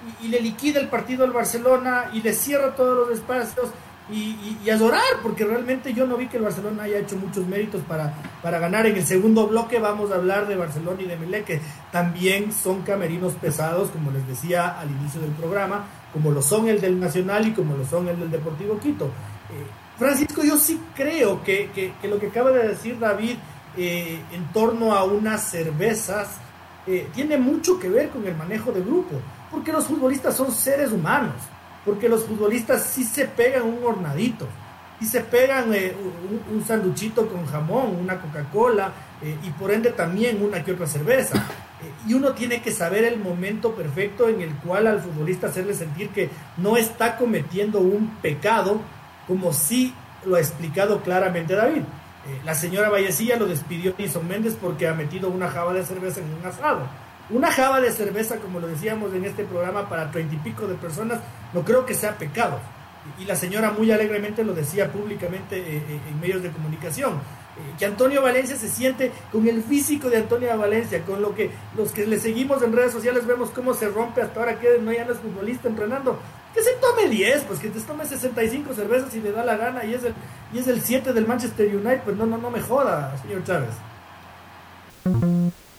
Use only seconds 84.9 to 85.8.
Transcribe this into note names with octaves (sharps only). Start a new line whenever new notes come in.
F#3
A#2
F3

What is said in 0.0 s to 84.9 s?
y, y, le liquida el partido al Barcelona y le cierra todos los espacios y, y, adorar, porque realmente yo no vi que el Barcelona haya hecho muchos méritos para, para ganar. En el segundo bloque vamos a hablar de Barcelona y de Melé, que también son camerinos pesados, como les decía al inicio del programa, como lo son el del Nacional y como lo son el del Deportivo Quito. Eh, Francisco, yo sí creo que, que, lo que acaba de decir David eh, en torno a unas cervezas eh, tiene mucho que ver con el manejo de grupo, porque los futbolistas son seres humanos porque los futbolistas sí se pegan un hornadito, sí se pegan eh, un, sanduchito con jamón, una Coca-Cola eh, y por ende también una que otra cerveza. Eh, y uno tiene que saber el momento perfecto en el cual al futbolista hacerle sentir que no está cometiendo un pecado, como sí lo ha explicado claramente David. la señora Vallecilla lo despidió Nison Méndez porque ha metido una java de cerveza en un asado una java de cerveza, como lo decíamos en este programa, para treinta y pico de personas, no creo que sea pecado. Y la señora muy alegremente lo decía públicamente eh, eh, en medios de comunicación. Eh, que Antonio Valencia se siente con el físico de Antonio Valencia, con lo que los que le seguimos en redes sociales vemos cómo se rompe hasta ahora que no ya no es futbolista entrenando. Que se tome 10, pues que te tome 65 cervezas y le da la gana y es el y es el 7 del Manchester United, pues no no no me joda, señor Chávez.